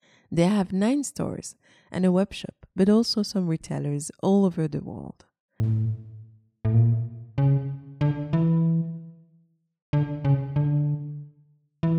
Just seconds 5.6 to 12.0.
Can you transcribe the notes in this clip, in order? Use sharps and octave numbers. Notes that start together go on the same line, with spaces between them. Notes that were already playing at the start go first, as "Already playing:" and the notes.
Already playing: A2
A2
A#2
C#3
D3
E3
D3
C#3
D3
E3